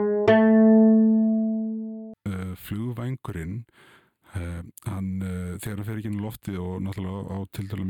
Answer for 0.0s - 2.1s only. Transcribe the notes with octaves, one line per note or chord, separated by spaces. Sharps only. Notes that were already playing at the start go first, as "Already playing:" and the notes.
Already playing: G#3
A3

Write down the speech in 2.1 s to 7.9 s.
uh, flugvængurinn uh, hann, uh, þegar hann fer ekki inn í loftið og náttúrulega á til dælu